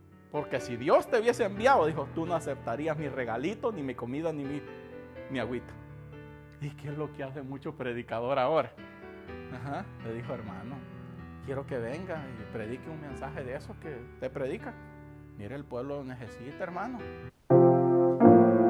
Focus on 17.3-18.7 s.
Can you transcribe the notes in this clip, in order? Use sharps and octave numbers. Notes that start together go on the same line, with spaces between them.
C3 F3 C4 G4
A2 F3 A#3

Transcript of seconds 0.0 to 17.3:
Porque si Dios te hubiese enviado, dijo, tú no aceptarías mi regalito, ni mi comida, ni mi, mi agüita. ¿Y qué es lo que hace mucho predicador ahora? Ajá, le dijo, hermano, quiero que venga y predique un mensaje de eso que te predica. Mire, el pueblo necesita, hermano.